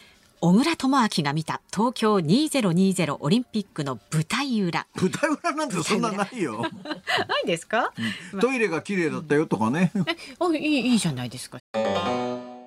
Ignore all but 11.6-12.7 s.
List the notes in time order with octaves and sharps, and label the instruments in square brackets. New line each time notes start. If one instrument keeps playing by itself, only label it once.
[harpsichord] A2
G2
F3
B2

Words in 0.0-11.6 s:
小倉智昭が見た東京2020オリンピックの舞台裏。舞台裏なんてそんなないよ。ないですか？トイレが綺麗だったよとかね。え、あ、いいいいじゃないですか。